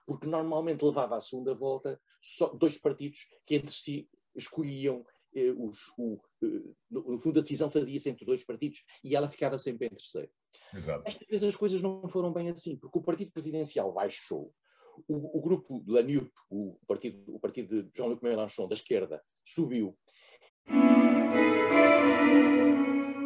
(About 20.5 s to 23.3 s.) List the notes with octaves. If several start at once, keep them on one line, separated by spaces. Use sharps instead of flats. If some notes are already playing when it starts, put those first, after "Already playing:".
A#3 B3 C#4 D4 E4
D#4 G#4 A4 B4
D4 E4 F4 B4 D5
B3 D4 E4 A#4 B4
C#4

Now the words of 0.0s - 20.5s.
Porque normalmente levava à segunda volta só dois partidos que entre si escolhiam eh, os, o, eh, no fundo a decisão fazia-se entre dois partidos e ela ficava sempre em terceiro. Exato. Esta vez as coisas não foram bem assim, porque o partido presidencial baixou, o, o grupo de Lanup, o partido, o partido de Jean-Luc Mélenchon, da esquerda, subiu.